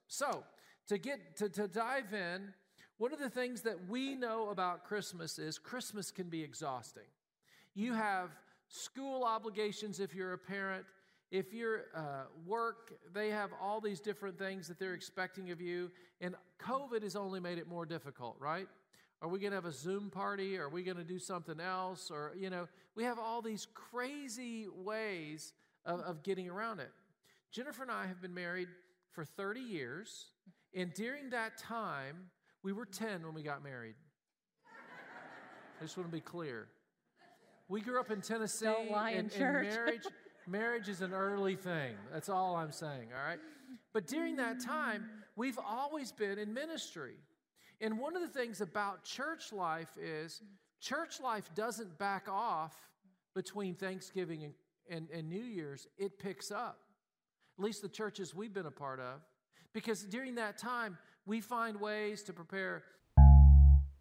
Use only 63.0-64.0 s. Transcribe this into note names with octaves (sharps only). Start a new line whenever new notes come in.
C#2